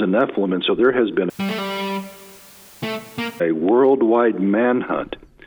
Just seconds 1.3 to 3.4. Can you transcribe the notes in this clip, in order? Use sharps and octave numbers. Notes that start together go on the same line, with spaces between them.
G3
A3
G3
A3
A#3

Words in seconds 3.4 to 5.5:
a worldwide manhunt